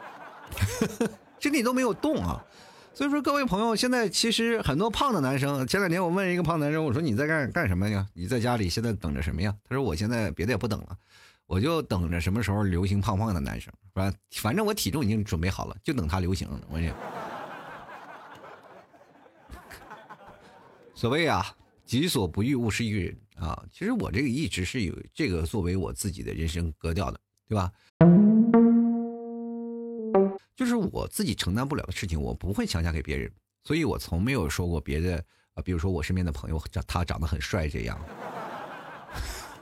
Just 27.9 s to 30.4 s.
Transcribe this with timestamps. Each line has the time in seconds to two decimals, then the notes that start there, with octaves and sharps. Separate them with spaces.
28.01 E3
28.04 F3
28.17 G#3
28.29 A3
28.41 A#3
28.54 A#3
29.99 A3
30.14 G3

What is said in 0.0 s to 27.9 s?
身体都没有动啊。所以说，各位朋友，现在其实很多胖的男生。前两天我问一个胖男生，我说你在干干什么呀？你在家里现在等着什么呀？他说我现在别的也不等了，我就等着什么时候流行胖胖的男生，是吧？反正我体重已经准备好了，就等他流行。我讲，所谓啊，己所不欲，勿施于人啊。其实我这个一直是有这个作为我自己的人生格调的，对吧？